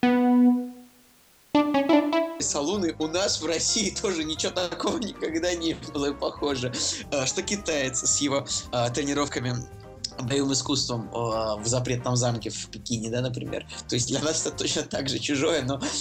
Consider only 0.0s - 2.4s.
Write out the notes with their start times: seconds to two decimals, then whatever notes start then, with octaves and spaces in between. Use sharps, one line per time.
0.03 B3
1.55 D4
1.74 C#4
1.89 E4
1.93 D4
2.13 E4